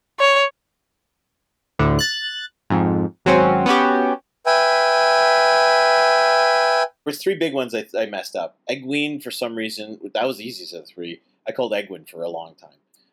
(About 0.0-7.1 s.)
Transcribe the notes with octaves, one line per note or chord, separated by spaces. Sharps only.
C#5
D2 A2 D3
F#6 A6
F2 G#2
G#1 F#3 C4 C#4
B3 C#4 F#4 G4
B4 E5 G5 G#5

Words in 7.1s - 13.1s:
was three big ones I, I messed up. Egwene for some reason that was the easiest of the three. I called Egwin for a long time.